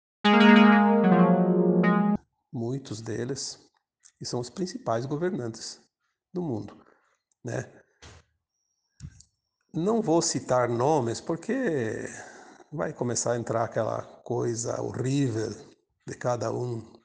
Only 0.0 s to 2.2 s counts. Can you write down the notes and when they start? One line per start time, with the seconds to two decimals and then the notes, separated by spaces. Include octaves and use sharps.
0.24 G#3
0.33 A#3
0.40 G#3
0.48 A#3
0.56 G#3
0.64 A#3
0.72 G#3
1.03 F#3
1.11 F3
1.19 F#3
1.83 G#3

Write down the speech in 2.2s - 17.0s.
muitos deles e são os principais governantes do mundo, né? Não vou citar nomes porque vai começar a entrar aquela coisa horrível de cada um